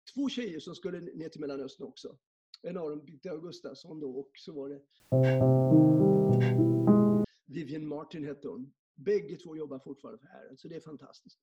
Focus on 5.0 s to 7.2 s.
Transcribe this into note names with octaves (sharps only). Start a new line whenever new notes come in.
C3
C3
D#3
G3
B2
E4
G#3